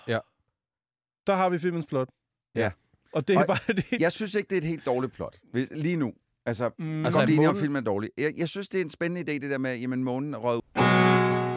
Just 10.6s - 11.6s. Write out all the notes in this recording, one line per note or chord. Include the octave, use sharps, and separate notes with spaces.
B2 F#3 G#3